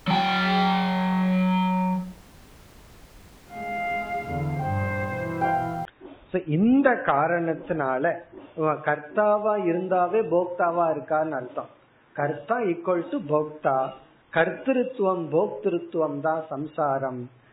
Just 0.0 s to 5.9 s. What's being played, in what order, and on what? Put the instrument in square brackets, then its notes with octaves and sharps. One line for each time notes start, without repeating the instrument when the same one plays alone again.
[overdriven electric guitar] F#3 G5
[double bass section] G#3 [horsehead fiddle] F5
[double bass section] E2 D3
[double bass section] A#1 G2 [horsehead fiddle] C5 [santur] G5
[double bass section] B2 E3
[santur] F5 G5